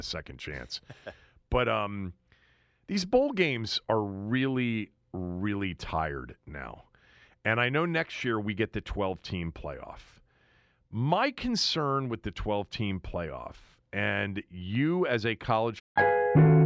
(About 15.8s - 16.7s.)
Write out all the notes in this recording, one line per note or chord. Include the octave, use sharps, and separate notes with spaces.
G#4 B4 C#5 F5 G#5
D#3 C#4 F4 F#4 A4